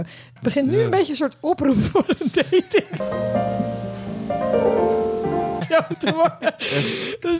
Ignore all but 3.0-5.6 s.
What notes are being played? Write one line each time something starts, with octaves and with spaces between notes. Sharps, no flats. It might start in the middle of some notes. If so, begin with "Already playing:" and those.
Already playing: C2 C5 D#5
A#2 C5 D#5
C2 D5 F5
C2
G3
A1
A1 D5 F5
C5 D#5
A1 A#4 D5
A4
G4 A#4
D#2 F4 A4
G3
D3 G4
F4
G4